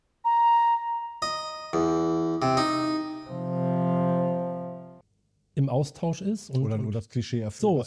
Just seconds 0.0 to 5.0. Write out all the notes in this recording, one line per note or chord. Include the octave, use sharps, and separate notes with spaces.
A#5
D#5
E2
C3
D#4
C3 F3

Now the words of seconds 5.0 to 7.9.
im Austausch ist. Und, Oder nur das Klischee erfüllt.